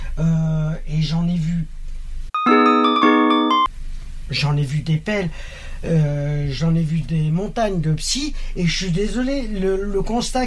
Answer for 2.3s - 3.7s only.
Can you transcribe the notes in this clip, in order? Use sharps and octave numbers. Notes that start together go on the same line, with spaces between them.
D#6
B3 D#4 G#4 E6
D#6
D6
D6
B3 D#4 G#4 C#6
D6
C6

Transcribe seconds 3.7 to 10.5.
j'en ai vu des pelles, euh, j'en ai vu des montagnes de psys, et je suis désolé, le, le constat